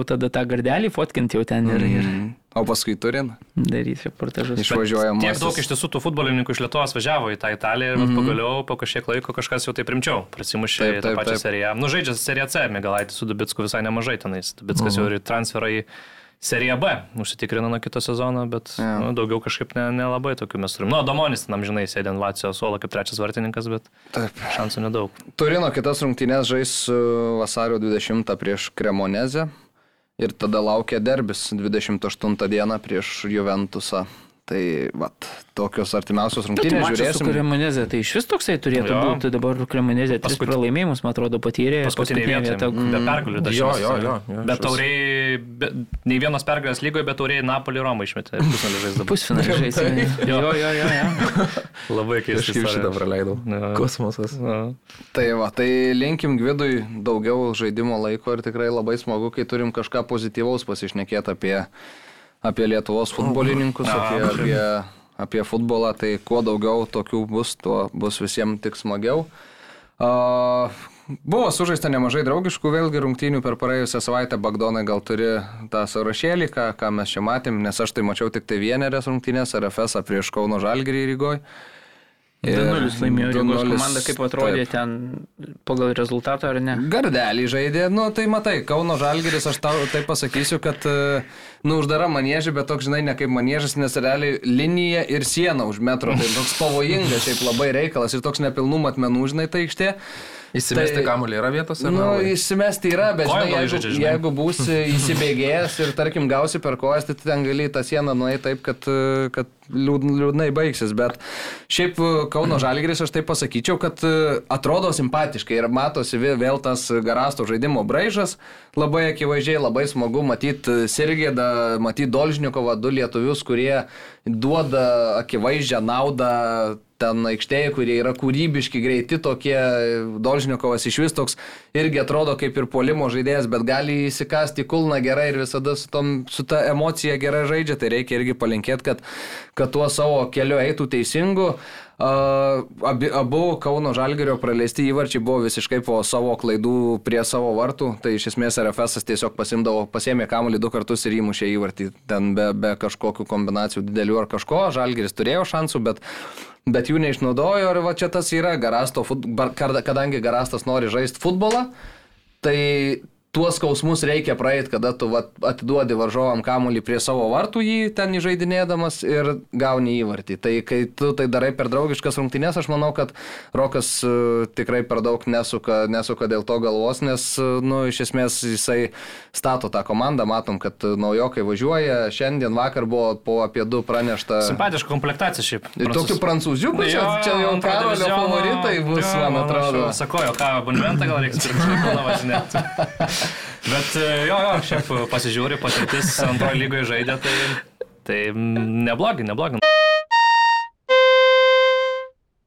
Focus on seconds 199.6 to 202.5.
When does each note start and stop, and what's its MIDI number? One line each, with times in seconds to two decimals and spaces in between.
199.62 199.97 75
200.12 200.62 82
200.90 202.04 72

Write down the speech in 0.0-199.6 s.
jau tada tą gardelį, fotkinti jau ten ir... ir... O paskui turin. Daryti reportažus. Išvažiuojam. Tiek daug iš tiesų tų futbolininkų iš Lietuvos važiavo į tą Italiją ir mm -hmm. pagaliau po kažkiek laiko kažkas jau taip rimčiau prasimušė taip, taip, tą pačią taip. seriją. Nu, žaidžia seriją C, Migalaitis su Dubitsku visai nemažai tenais. Dubitskas mm -hmm. jau ir transferą į Serija B užsitikrino nuo kito sezono, bet ja. nu, daugiau kažkaip nelabai ne, ne tokių mes turim. Nu, Domonis, tam žinai, sėdė ant Vacijos suolo kaip trečias vartininkas, bet Taip. šansų nedaug. Turino kitas rungtynės žais vasario 20 prieš Kremonezę. Ir tada laukia derbis 28 dieną prieš Juventusą. Tai, vat, tokios artimiausios rungtynės žiūrėsim. Kremonezė, tai iš vis toksai turėtų jo. būti dabar Kremonezė. Tris Paskut... pralaimėjimus, man atrodo, patyrė. Paskutinė vieta. Mm. Be pergalių dažnai. Jo, jo, jo. jo bet tauriai, be, nei vienos pergalės lygoje, bet tauriai Napolį Romą išmetė. Pusfinalį žaisdavo. Pusfinalį žaisdavo. jo, jo, jo. jo. Labai keistai. Aš šitą praleidau. Ja. Kosmosas. Ja. Tai va, tai linkim Gvidui daugiau žaidimo laiko ir tikrai labai smagu, kai turim kažką pozityvaus pasišnekėti apie apie Lietuvos futbolininkus, apie, apie, apie futbolą, tai kuo daugiau tokių bus, tuo bus visiems tik smagiau. Uh, buvo sužaista nemažai draugiškų vėlgi rungtynių per praėjusią savaitę. Bagdonai gal turi tą sąrašėlį, ką, ką mes čia matėm, nes aš tai mačiau tik tai vienerias rungtynės, RFS prieš Kauno Žalgirį Rygoj. 2-0 laimėjo Rygos komanda, kaip atrodė taip. ten pagal rezultatą ar ne? Gardelį žaidė, nu tai matai, Kauno Žalgiris, aš tau tai pasakysiu, kad, e, nu, uždara manėžė, bet toks, žinai, ne kaip manėžas, nes realiai linija ir siena už metro, tai toks pavojingas, šiaip labai reikalas ir toks nepilnų matmenų, žinai, tai aikštė. Įsimesti tai, kamuolį yra vietos? Nu, įsimesti yra, bet žinai, jeigu, žaidžia, žinai. jeigu būsi įsibėgėjęs ir, tarkim, gausi per kojas, tai ten gali tą sieną nueiti taip, kad, kad liūdnai baigsis. Bet šiaip Kauno Žalgris aš taip pasakyčiau, kad atrodo simpatiškai ir matosi vėl tas garasto žaidimo braižas. Labai akivaizdžiai, labai smagu matyti Sirgėdą, matyti Dolžnikovą, du lietuvius, kurie duoda akivaizdžią naudą ten aikštėje, kurie yra kūrybiški, greiti, tokie Dolžnikovas iš vis toks irgi atrodo kaip ir polimo žaidėjas, bet gali įsikasti kulną gerai ir visada su, tom, su ta emocija gerai žaidžia, tai reikia irgi palinkėti, kad, kad tuo savo keliu eitų teisingu. Abi, abu Kauno Žalgerio praleisti įvarčiai buvo visiškai po savo klaidų prie savo vartų, tai iš esmės RFS tiesiog pasimdavo, pasėmė kamuolį du kartus ir įmušė įvartį, ten be, be kažkokių kombinacijų didelių ar kažko, Žalgeris turėjo šansų, bet bet jų neišnaudojo. Ir va čia tas yra Garasto, kadangi Garastas nori žaisti futbolą, tai tuos skausmus reikia praeiti, kada tu vat, atiduodi varžovam kamuolį prie savo vartų jį ten įžeidinėdamas ir gauni įvartį. Tai kai tu tai darai per draugiškas rungtynės, aš manau, kad Rokas uh, tikrai per daug nesuka, nesuka dėl to galvos, nes, uh, nu, iš esmės jisai stato tą komandą, matom, kad naujokai važiuoja, šiandien vakar buvo po apie du pranešta. Simpatiška komplektacija šiaip. Ir tokių prancūziukų, čia, čia jau karolio favoritai bus, jo, man atrodo. Sakojo, ką, abonentą gal reiks pirkti, važinėti. Bet e, jo, jo, šiaip pasižiūri, patirtis antrojo lygoje žaidė, tai, tai neblogi, neblogi